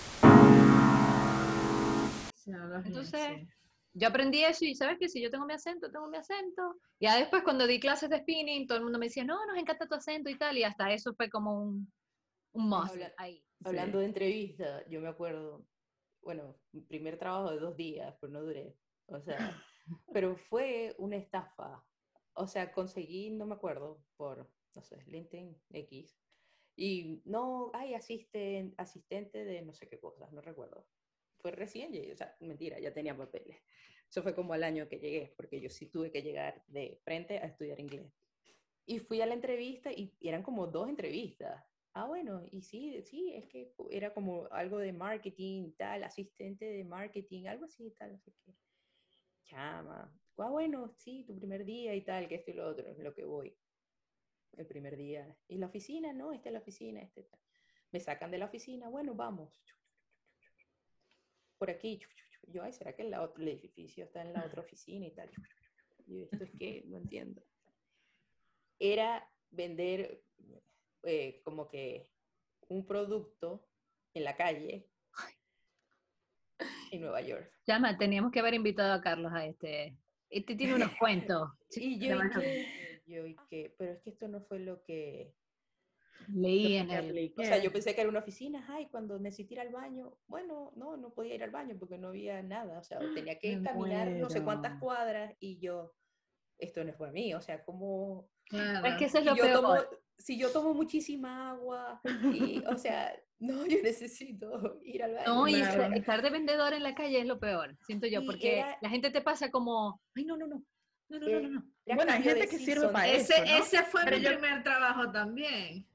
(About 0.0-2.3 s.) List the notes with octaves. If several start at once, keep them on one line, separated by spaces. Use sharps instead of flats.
B1 A2 C#3 G#3 A#3